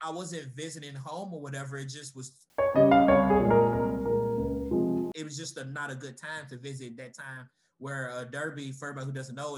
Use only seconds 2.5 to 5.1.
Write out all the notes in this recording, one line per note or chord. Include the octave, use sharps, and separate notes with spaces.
C#5
C#3 G3 D#5
F5
C2 C#5
G#4
A#2 G#3
A#4
C2 A#4
A#2 G#3 A#4
C#2
C3 F3 G#3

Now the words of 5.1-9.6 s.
It was just a not a good time to visit that time. Where uh, Derby, for everybody who doesn't know,